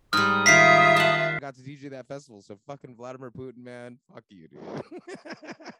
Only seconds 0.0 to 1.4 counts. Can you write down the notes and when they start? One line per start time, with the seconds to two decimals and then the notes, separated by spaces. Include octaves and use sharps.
0.13 G#2 G3 D#6 F6
0.46 D#3 F4 E5 F5 B6 C7
0.96 F#5 A5